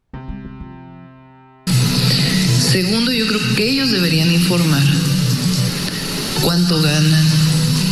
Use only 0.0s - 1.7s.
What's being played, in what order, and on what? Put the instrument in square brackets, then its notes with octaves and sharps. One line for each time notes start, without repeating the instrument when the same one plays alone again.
[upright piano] C3 [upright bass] A3
[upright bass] G3
G3
F3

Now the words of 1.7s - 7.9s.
Segundo, yo creo que ellos deberían informar cuánto ganan,